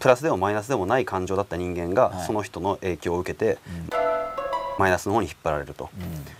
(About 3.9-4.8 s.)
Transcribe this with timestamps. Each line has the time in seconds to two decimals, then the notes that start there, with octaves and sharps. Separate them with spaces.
3.91 B3 D4 E5 F5
4.38 C#5
4.53 B5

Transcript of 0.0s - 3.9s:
プラスでもマイナスでもない感情だった人間が、はい。その人の影響を受けて、うん。